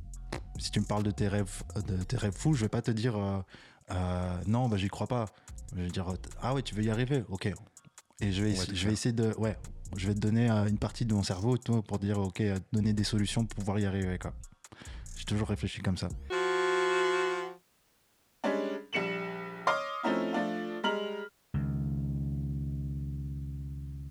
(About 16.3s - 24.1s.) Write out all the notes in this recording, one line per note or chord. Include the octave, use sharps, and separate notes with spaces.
F3 F#4
G3 G#3 C#4 D4
A#1 G3 C#7 E7 F#7
C#5 D#5 C6 D6 D#6 F6
F3 A3 C4 C#4 D#4 E4
F3 A3 D4 F4
G3 G#3 A#5 F6 F#7
C#2 D#3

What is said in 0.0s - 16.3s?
Si tu me parles de tes rêves, de tes rêves fous, je vais pas te dire, euh, euh, non, bah, j'y crois pas. Je vais dire, ah ouais, tu veux y arriver, ok. Et je vais, je vais essayer de, ouais, je vais te donner euh, une partie de mon cerveau toi, pour dire, ok, euh, donner des solutions pour pouvoir y arriver, quoi. J'ai toujours réfléchi comme ça.